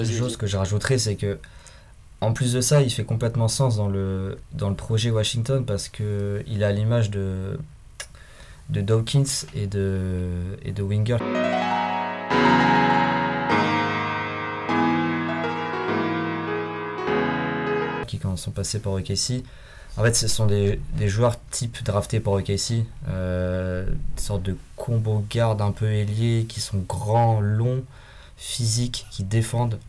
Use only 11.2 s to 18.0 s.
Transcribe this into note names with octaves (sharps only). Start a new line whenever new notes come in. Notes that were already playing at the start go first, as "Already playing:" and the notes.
Already playing: G#2 F#3 B3
D#5
E5
F#5
G#5
A#5
E2 C#3 F#3 B3 B5
A#5
G#5
G#5
A#5
G#2 D#3 A#3 A#5
G#2 E3 B3 G#5
E5
A#4
F#4
G#2 E3 A#3
G#4
F#4
E2 C#3 G#3 B3 G#4
G#4
A#4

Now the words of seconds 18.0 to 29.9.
qui sont passés par OKC. En fait, ce sont des, des joueurs type draftés par OKC, euh, des sortes de combo garde un peu ailiers qui sont grands, longs, physiques, qui défendent.